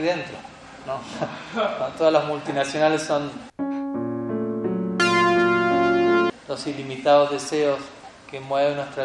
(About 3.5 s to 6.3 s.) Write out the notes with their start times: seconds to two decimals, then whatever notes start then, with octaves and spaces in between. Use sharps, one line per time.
3.59 C#4
3.94 A#2
4.29 A3
4.64 F#3
5.00 A#2 F4
5.36 A#2
5.71 C#4
6.06 A3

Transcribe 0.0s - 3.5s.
dentro. Todas las multinacionales son